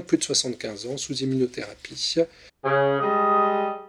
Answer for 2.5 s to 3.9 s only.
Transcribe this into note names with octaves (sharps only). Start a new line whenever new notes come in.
C#3
G3 G#3 D#5